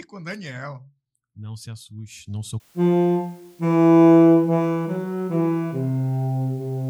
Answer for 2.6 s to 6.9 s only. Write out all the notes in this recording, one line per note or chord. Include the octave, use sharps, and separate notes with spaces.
F3
E3
E3
F#3
E3
C3
C3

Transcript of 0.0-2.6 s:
com Daniel. Não se assuste, não sou